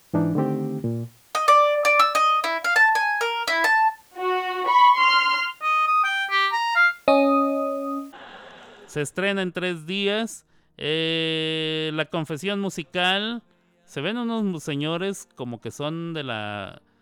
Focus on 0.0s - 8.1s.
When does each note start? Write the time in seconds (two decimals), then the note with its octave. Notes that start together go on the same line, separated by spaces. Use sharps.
0.13 G#2 E3 D4 D#4
0.35 D3 D#3 A3 C4 G4
0.84 A#2
1.35 D#5
1.48 D5
1.85 D5
1.99 E6
2.15 D#5
2.44 E4
2.64 F5
2.76 A5
2.95 G#5
3.21 A#4
3.48 E4
3.64 A5
4.19 F#4
4.65 B5 C#6
4.97 C6 F6
5.63 D#5
5.87 D#6
6.04 G5
6.30 G4
6.52 A#5
6.75 F5
7.08 C#4 D#5 D#6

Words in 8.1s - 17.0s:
se estrena en tres días. Eh, la confesión musical. Se ven unos señores como que son de la,